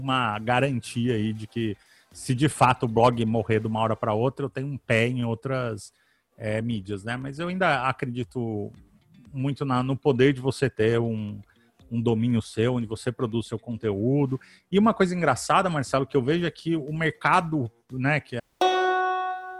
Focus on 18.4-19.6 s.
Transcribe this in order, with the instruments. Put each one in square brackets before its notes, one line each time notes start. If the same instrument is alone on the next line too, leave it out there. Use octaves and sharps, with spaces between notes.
[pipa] F#4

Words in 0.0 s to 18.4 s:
uma garantia aí de que se de fato o blog morrer de uma hora para outra, eu tenho um pé em outras é, mídias, né? Mas eu ainda acredito muito na, no poder de você ter um, um domínio seu, onde você produz seu conteúdo. E uma coisa engraçada, Marcelo, que eu vejo é que o mercado, né, que é